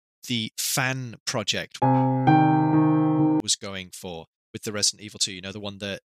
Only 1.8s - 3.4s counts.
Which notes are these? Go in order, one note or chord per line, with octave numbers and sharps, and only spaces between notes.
C3 G#5
D#3 G5
D#3
D#3